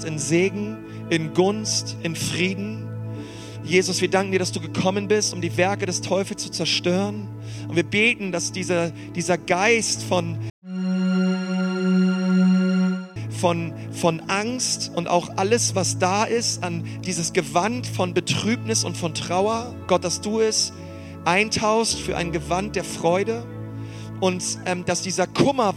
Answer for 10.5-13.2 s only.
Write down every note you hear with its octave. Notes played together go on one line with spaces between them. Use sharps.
F#3 F6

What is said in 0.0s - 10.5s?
in Segen, in Gunst, in Frieden. Jesus, wir danken dir, dass du gekommen bist, um die Werke des Teufels zu zerstören. Und wir beten, dass dieser, dieser Geist von,